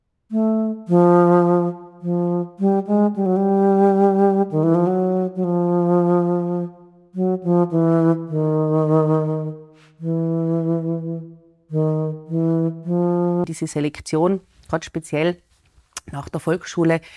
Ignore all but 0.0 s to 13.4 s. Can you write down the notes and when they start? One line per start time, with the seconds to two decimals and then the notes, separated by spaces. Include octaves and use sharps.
0.31 A3
0.88 F3
2.02 F3
2.59 G3
2.87 G#3
3.16 G3
3.26 F#3
3.36 G3
4.51 D#3
4.63 E3
4.75 F3
4.87 F#3
5.36 F#3
5.44 F3
7.15 F#3
7.43 F3
7.71 E3
8.28 D#3
9.99 E3
11.71 D#3
12.28 E3
12.85 F3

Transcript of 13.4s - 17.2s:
Diese Selektion, gerade speziell nach der Volksschule